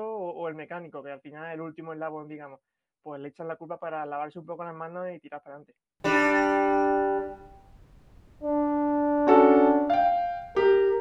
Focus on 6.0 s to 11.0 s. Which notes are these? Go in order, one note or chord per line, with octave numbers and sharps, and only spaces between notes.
G3 D4
D4
C#4 F#4 A4
F5 G5
G4 A#4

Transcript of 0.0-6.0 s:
o, el mecánico, que al final es el último eslabón, digamos pues le echan la culpa para lavarse un poco las manos y tirar para adelante.